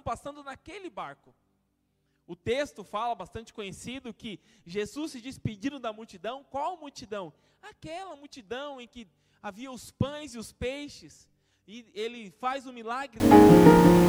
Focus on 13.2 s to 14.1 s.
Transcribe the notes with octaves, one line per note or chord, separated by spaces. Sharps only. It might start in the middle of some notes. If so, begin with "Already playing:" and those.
Already playing: G#2 A#3 C#4
G#2 G#4
F3
F3 A#4
F3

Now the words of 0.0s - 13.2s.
passando naquele barco. O texto fala, bastante conhecido, que Jesus se despedindo da multidão. Qual multidão? Aquela multidão em que havia os pães e os peixes. E ele faz o milagre